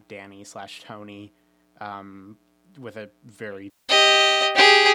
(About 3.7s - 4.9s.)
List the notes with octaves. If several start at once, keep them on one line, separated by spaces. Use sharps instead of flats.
G4 D#5
G4 G#4